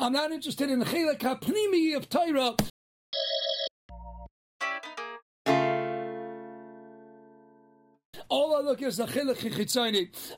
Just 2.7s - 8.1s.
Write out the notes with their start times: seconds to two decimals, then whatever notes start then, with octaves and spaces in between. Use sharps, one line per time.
3.13 C#5 D#5 E5
3.89 A#1
4.61 C#4 E4 G4 D5
4.83 B3 D#4
4.97 A#3 G#4
5.46 C#3 A3 F4